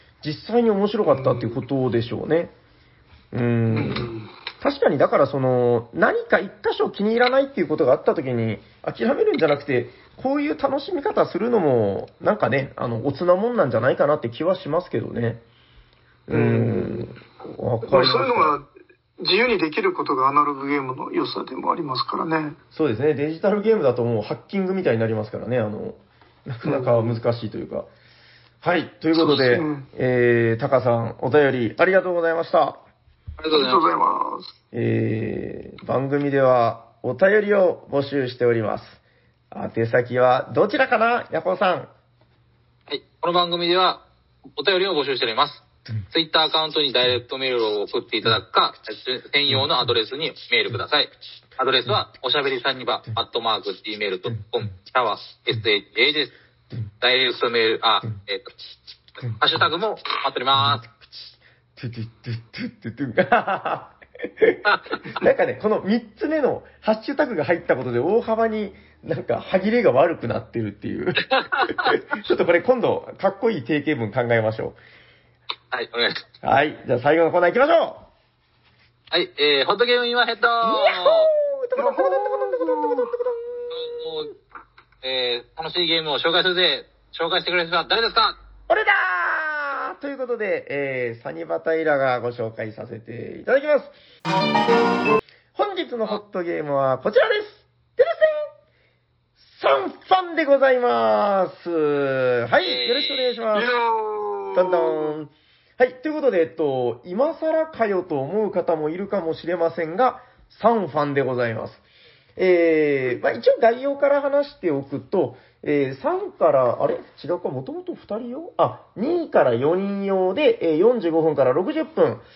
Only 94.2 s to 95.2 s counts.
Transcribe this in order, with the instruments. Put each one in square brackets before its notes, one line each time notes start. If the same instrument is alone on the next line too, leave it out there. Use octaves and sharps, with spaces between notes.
[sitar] D#3 F#3
[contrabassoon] D2 [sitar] D5
[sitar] A3 [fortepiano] D#5 A#5 [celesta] G#5
[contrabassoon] B1 [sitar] F#3 A#3 F4 [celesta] A#4
[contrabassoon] D3 [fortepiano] G#3 A3 C6 [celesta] E7